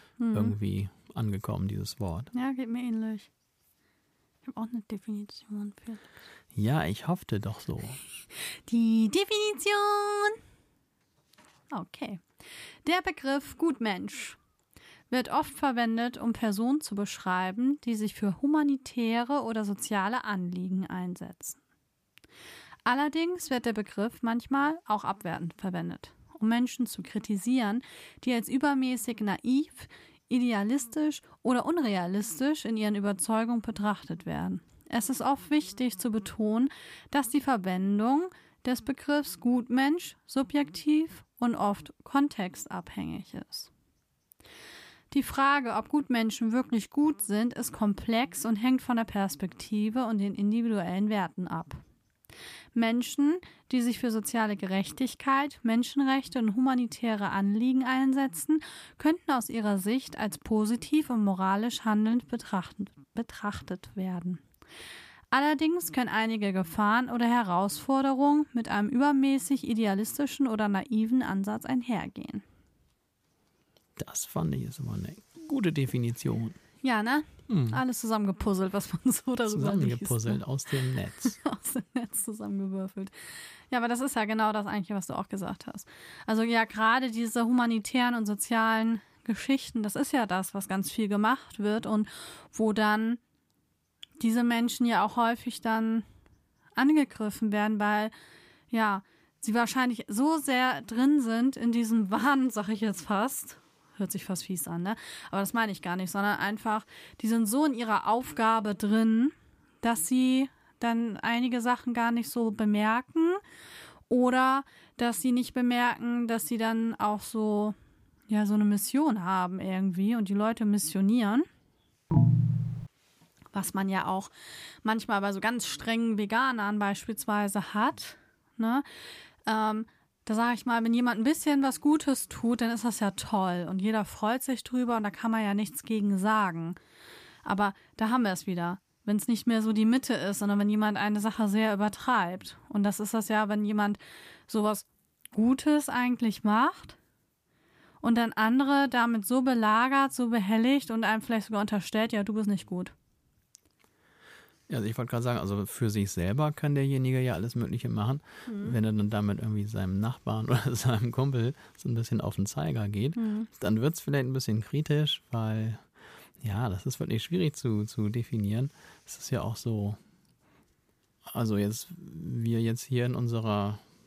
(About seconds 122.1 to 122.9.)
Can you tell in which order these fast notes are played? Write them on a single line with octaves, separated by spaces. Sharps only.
E3 D3 A#2